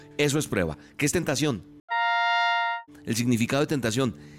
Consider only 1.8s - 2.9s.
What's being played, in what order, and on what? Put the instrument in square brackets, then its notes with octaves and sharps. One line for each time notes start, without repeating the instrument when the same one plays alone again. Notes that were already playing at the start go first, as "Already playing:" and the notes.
[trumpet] F5 [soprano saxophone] A#5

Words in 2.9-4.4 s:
El significado de tentación,